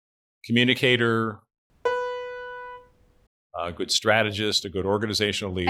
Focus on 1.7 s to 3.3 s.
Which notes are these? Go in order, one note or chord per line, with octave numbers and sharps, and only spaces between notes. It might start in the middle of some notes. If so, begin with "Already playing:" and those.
B4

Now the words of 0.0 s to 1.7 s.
communicator,